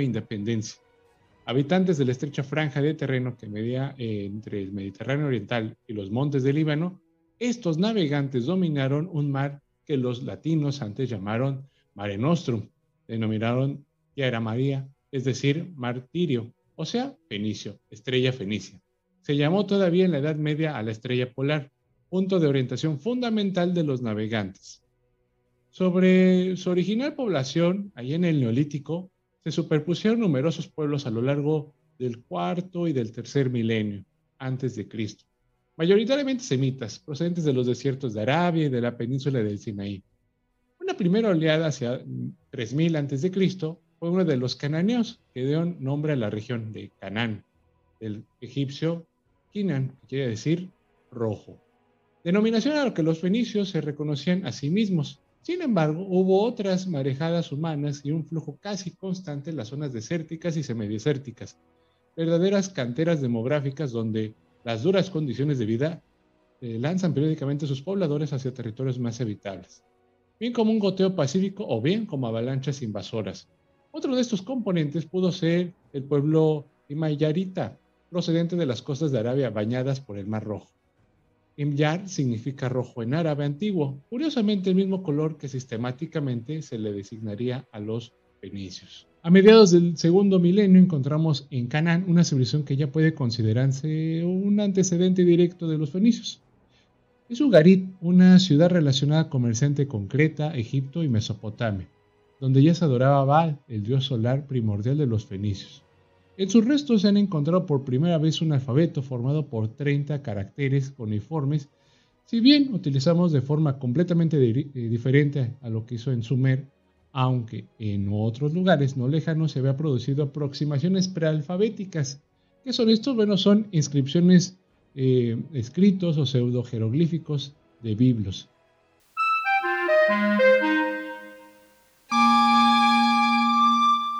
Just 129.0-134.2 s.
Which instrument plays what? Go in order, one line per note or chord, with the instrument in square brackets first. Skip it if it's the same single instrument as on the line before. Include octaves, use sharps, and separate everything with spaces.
[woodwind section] E6
G5
F4
D#5
G#3
C5
D#4
[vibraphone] A#3 [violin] G#5 [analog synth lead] D6